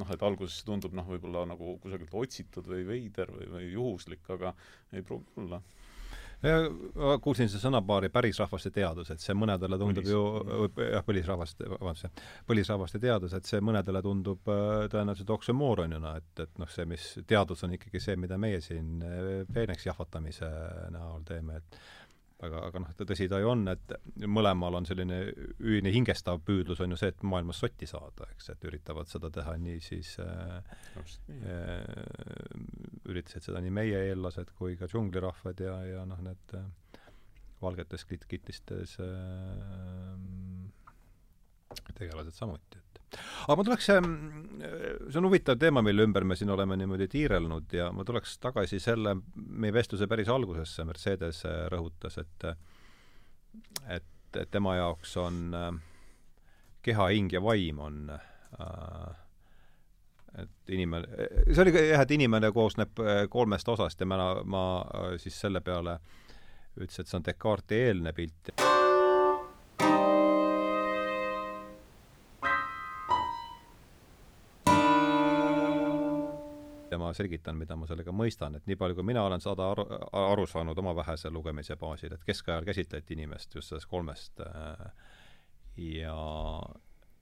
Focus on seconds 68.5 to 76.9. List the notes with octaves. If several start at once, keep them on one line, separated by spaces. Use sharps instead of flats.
D4 F#4 G#4 C5
G3 D#4 C5 D#5
C6 D#6 E6 G6 A#6 B6
A#5 B5
D#3 D4 B5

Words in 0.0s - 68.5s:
noh, et alguses tundub noh, võib-olla nagu kusagilt otsitud või veider või, või juhuslik, aga ei pruugi olla ma kuulsin seda sõnapaari pärisrahvaste teadus, et see mõnedele tundub Põlis. ju, jah, põlisrahvaste, vabandust, põlisrahvaste teadus, et see mõnedele tundub äh, tõenäoliselt oksümooronina, et, et noh, see, mis teadus on ikkagi see, mida meie siin äh, peeneks jahvatamise näol teeme, et aga, aga noh, tõsi ta ju on, et mõlemal on selline ühine hingestav püüdlus on ju see, et maailmas sotti saada, eks, et üritavad seda teha nii siis äh, äh, üritasid seda nii meie eellased kui ka džunglirahvad ja, ja noh, need äh, valgetes kit-, kitlistes äh, tegelased samuti, aga ma tuleks, ähm, see on huvitav teema, mille ümber me siin oleme niimoodi tiirelnud ja ma tuleks tagasi selle, meie vestluse päris algusesse Mercedes äh, rõhutas, et et, et tema jaoks on äh, keha, hing ja vaim on äh, et inimene, see oli jah, et inimene koosneb kolmest osast ja ma, ma siis selle peale äh, ütles, et see on Descartesi eelne pilt